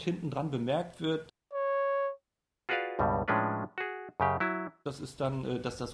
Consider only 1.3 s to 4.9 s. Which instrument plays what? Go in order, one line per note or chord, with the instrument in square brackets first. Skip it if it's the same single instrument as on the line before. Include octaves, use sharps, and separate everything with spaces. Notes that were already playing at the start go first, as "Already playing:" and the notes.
[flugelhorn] C#5
[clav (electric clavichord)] F4 F#4 G#4 B4 D5 F5
C#2 G2 B2 G3
A2 F3 G#3 C#4 D4 B4
F#4 G#4
F#2 C#3 G4
F#3 E4